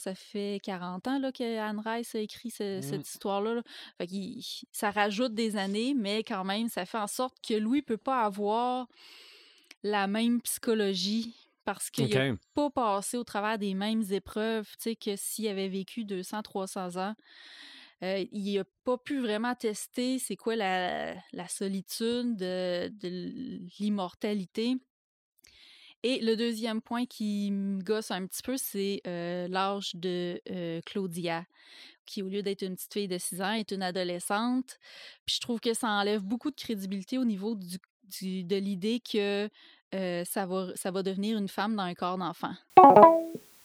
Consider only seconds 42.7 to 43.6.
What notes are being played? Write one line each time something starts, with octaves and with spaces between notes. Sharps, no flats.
F#4
C#4
F#3
G#3
E4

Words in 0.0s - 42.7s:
Ça fait 40 ans là, que Anne Rice a écrit ce- Mm. cette histoire-là. là. Fait qu'il- ça rajoute des années, mais quand même, ça fait en sorte que Louis peut pas avoir la même psychologie parce qu'il OK. a pas passé au travers des mêmes épreuves, tu sais, que s'il avait vécu 200, 300 ans. Euh, il a pas pu vraiment tester c'est quoi la, la solitude de, de l'immortalité. Et le deuxième point qui me gosse un petit peu, c'est euh, l'âge de euh, Claudia, qui, au lieu d'être une petite fille de 6 ans, est une adolescente. Puis je trouve que ça enlève beaucoup de crédibilité au niveau du, du- de l'idée que euh, ça, va, ça va devenir une femme dans un corps d'enfant.